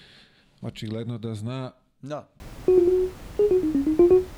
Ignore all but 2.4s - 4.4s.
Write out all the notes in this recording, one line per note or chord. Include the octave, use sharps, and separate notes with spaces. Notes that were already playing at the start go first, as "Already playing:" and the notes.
F#4
F4
F#4
G#4
F#4
D#4
C#4
D#4
F4
F#4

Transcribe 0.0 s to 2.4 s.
očigledno da zna Da,